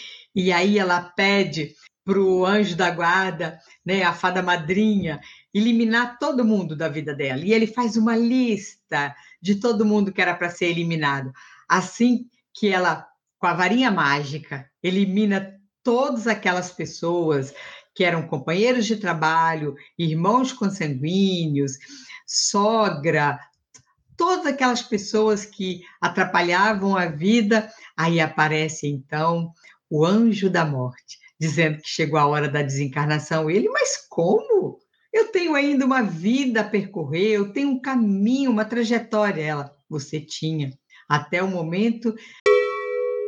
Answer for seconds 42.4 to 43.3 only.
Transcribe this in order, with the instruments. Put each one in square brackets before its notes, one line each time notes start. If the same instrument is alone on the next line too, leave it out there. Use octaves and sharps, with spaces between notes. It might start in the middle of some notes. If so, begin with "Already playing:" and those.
[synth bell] G#4 B4